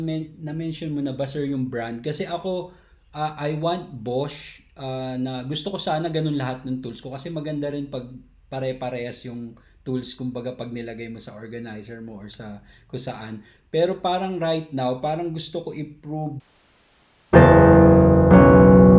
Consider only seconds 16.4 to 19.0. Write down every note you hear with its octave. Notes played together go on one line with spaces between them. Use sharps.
F#1 E2 C5 A5 A6 A#6
B1 C#4